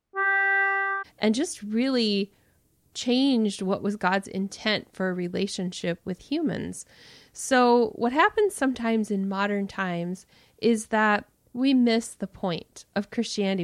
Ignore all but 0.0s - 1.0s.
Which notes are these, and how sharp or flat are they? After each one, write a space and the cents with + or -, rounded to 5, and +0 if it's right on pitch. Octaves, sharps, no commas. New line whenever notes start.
G4 +0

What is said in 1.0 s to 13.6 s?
and just really changed what was God's intent for a relationship with humans. So, what happens sometimes in modern times is that we miss the point of Christianity.